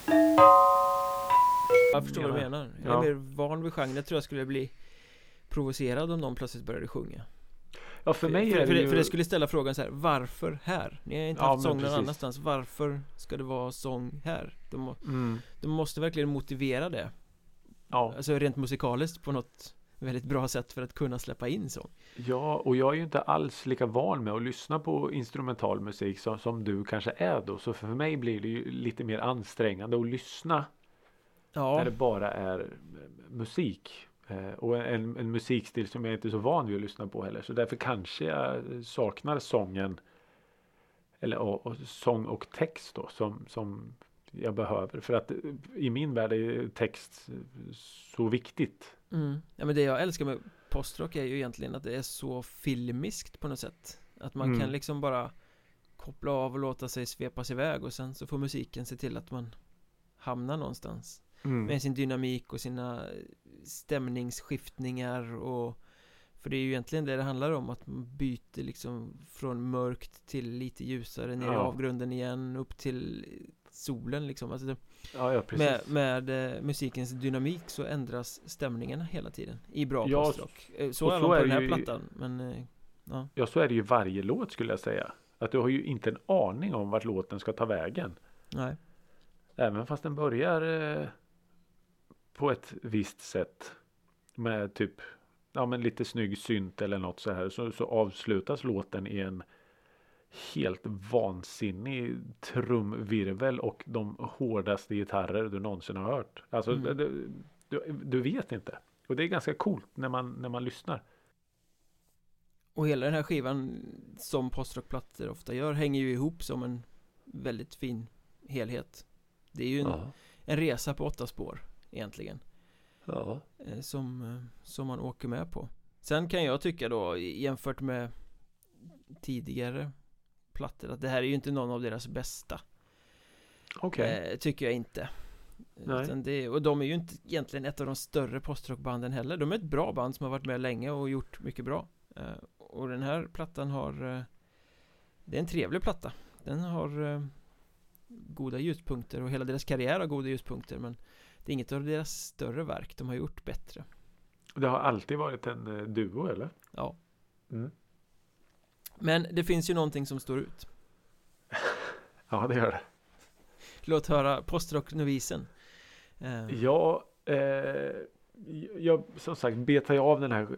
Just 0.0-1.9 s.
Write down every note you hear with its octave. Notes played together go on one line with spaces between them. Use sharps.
D#4 E5
C#5 F#5 A#5 C6 D#6
B5
B4 C#7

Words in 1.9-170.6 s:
jag förstår vad du menar Jag är Ja. mer van vid genren Jag tror jag skulle bli Provocerad om någon plötsligt började sjunga Ja för mig för, är det ju... för det skulle ställa frågan så här Varför här? Ni har inte Ja, haft sång någon precis. annanstans Varför ska det vara sång här? De, må, Mm, de måste verkligen motivera det ja. Alltså rent musikaliskt på något väldigt bra sätt för att kunna släppa in sång ja, och jag är ju inte alls lika van med att lyssna på instrumental musik som, som du kanske är då. Så för mig blir det ju lite mer ansträngande att lyssna Ja, när det bara är musik. Eh, och en, en musikstil som jag inte är så van vid att lyssna på heller. Så därför kanske jag saknar sången. Eller och, och sång och text då som, som jag behöver. För att eh, i min värld är text så viktigt. mm. ja men det jag älskar med postrock är ju egentligen att det är så filmiskt på något sätt Att man Mm. kan liksom bara koppla av och låta sig svepas iväg och sen så får musiken se till att man hamnar någonstans Mm. med sin dynamik och sina stämningsskiftningar och för det är ju egentligen det det handlar om att man byter liksom från mörkt till lite ljusare ner i Ja. avgrunden igen upp till solen liksom alltså det, Ja, ja med, med eh, musikens dynamik så ändras stämningarna hela tiden i bra Ja, postrock Eh, så och är så man på den här ju- plattan men eh, ja, Ja, så är det ju varje låt skulle jag säga. Att du har ju inte en aning om vart låten ska ta vägen. nej Även fast den börjar eh, på ett visst sätt. Med typ ja, men lite snygg synt eller något så här. Så, så avslutas låten i en helt vansinnig trumvirvel och de hårdaste gitarrer du någonsin har hört. Alltså Mm. du, du, du vet inte. Och det är ganska coolt när man, när man lyssnar. Och hela den här skivan som postrockplattor ofta gör hänger ju ihop som en väldigt fin helhet Det är ju en, en resa på åtta spår egentligen. Ja. eh, som, eh, som man åker med på. Sen kan jag tycka då jämfört med tidigare plattor att det här är ju inte någon av deras bästa. Okej. eh, Tycker jag inte. Det, och de är ju inte egentligen ett av de större postrockbanden heller. De är ett bra band som har varit med länge och gjort mycket bra. Och den här plattan har Det är en trevlig platta. Den har Goda ljuspunkter och hela deras karriär har goda ljuspunkter men Det är inget av deras större verk de har gjort bättre Det har alltid varit en eh, duo eller? Ja Mm. Men det finns ju någonting som står ut Ja det gör det. Låt höra postrocknovisen eh, Ja, eh, jag som sagt betar jag av den här.